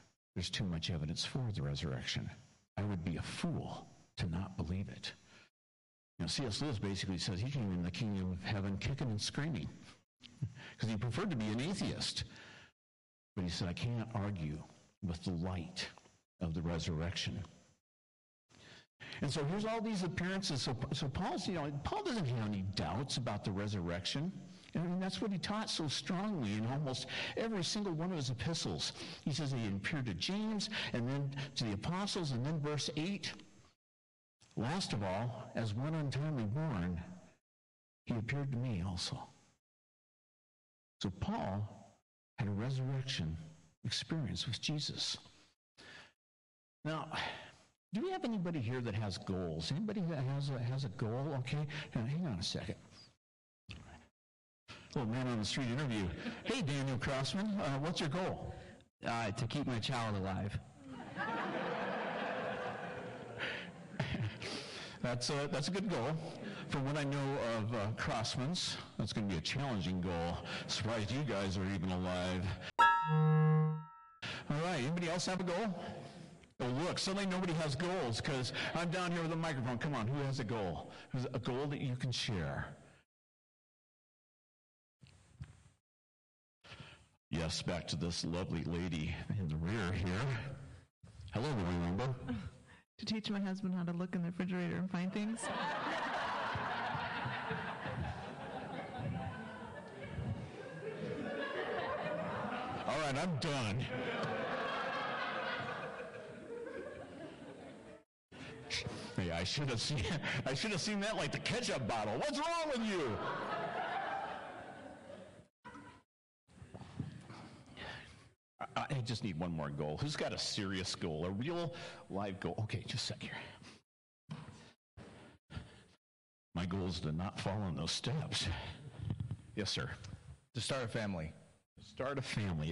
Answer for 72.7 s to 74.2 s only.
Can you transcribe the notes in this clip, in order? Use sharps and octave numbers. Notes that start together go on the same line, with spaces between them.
A#5 E6 G#6
D#3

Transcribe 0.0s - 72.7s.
there's too much evidence for the resurrection. I would be a fool to not believe it. You know, C.S. Lewis basically says he came in the kingdom of heaven kicking and screaming because he preferred to be an atheist. But he said, I can't argue with the light of the resurrection. And so here's all these appearances. So, so Paul's, you know, Paul doesn't have any doubts about the resurrection. And I mean, that's what he taught so strongly in almost every single one of his epistles. He says he appeared to James and then to the apostles, and then verse 8. Last of all, as one untimely born, he appeared to me also. So Paul had a resurrection experience with Jesus. Now, do we have anybody here that has goals? Anybody that has a, has a goal? Okay, now, hang on a second. Little man on the street interview. Hey, Daniel Crossman, uh, what's your goal? Uh, to keep my child alive. that's, a, that's a good goal. From what I know of uh, Crossman's, that's going to be a challenging goal. Surprised you guys are even alive.